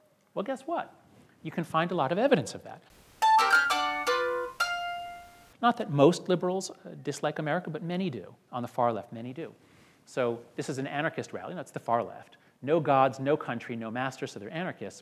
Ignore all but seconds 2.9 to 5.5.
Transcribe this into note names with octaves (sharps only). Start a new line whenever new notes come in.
A5
C4 G4 A#4
C#4 F6 G6
D4 F#5 D6 F6
F4 B4 D6
F5 F6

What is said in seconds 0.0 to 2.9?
Well, guess what? You can find a lot of evidence of that.